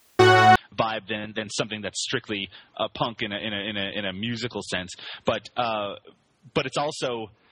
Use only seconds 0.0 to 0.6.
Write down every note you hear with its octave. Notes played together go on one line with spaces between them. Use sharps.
A2 F#4 F#5